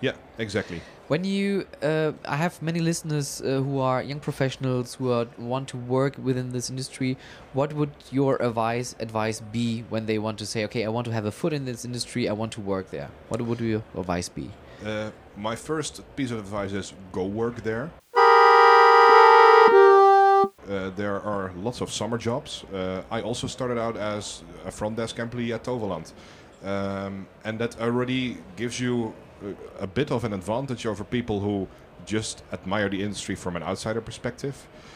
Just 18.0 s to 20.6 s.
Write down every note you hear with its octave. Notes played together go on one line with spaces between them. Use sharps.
G4 G#4 A#4 B5
A4
G4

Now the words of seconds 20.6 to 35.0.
Uh, there are lots of summer jobs. Uh, I also started out as a front desk employee at Toverland. Um, and that already gives you a, a bit of an advantage over people who just admire the industry from an outsider perspective.